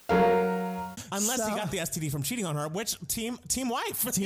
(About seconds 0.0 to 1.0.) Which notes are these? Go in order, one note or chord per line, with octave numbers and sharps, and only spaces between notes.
F#3 A#4 F5